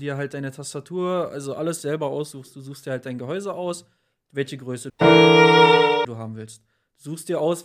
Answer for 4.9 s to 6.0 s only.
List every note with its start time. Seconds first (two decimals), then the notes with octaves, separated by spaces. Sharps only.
5.01 D3 E3 A#4